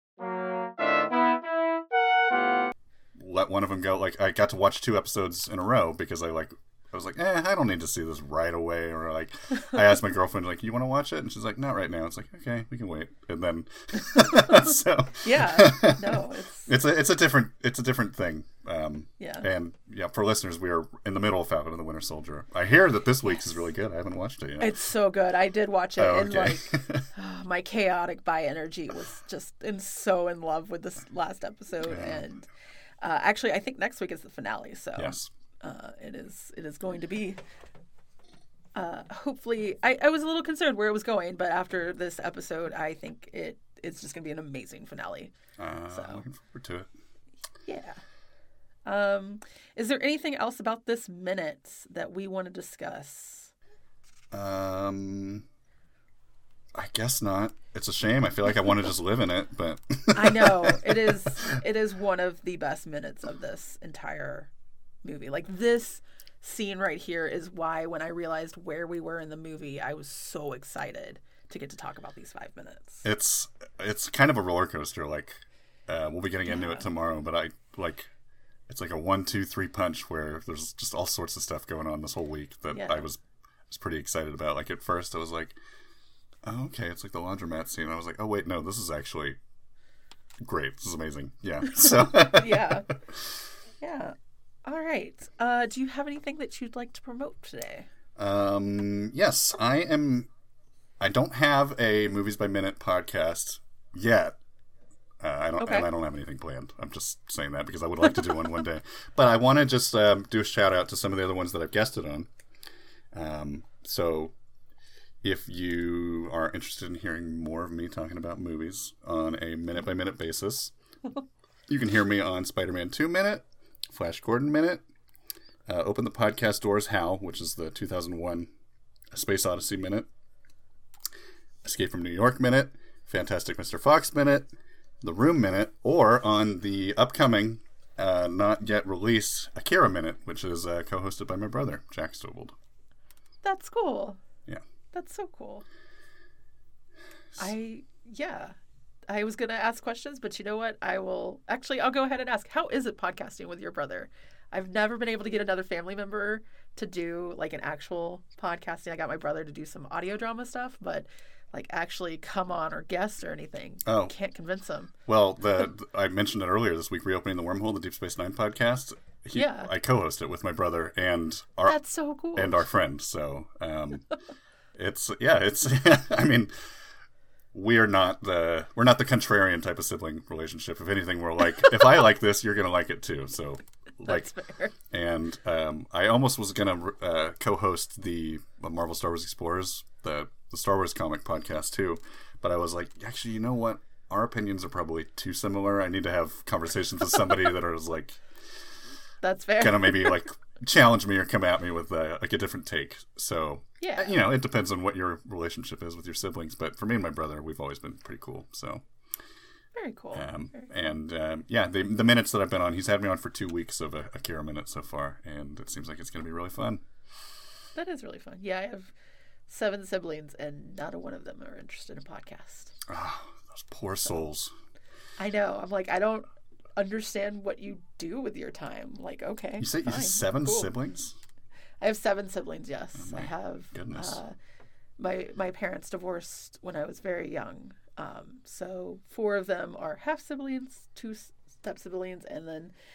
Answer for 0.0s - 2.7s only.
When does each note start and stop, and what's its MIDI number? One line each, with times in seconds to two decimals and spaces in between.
0.20 0.67 54
0.20 0.67 58
0.79 1.05 45
0.79 1.05 51
0.79 1.05 60
0.79 1.05 62
0.79 1.05 65
0.79 1.05 76
1.11 1.34 59
1.11 1.34 64
1.44 1.77 64
1.93 2.29 70
1.93 2.29 78
2.31 2.70 45
2.31 2.70 59
2.31 2.70 65
2.31 2.70 67
2.31 2.70 78